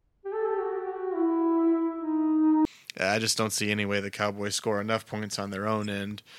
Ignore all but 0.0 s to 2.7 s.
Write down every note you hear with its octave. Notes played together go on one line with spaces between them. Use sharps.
G4
A4
G4
F#4
G4
F#4
E4
D#4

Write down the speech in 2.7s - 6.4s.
I just don't see any way the Cowboys score enough points on their own end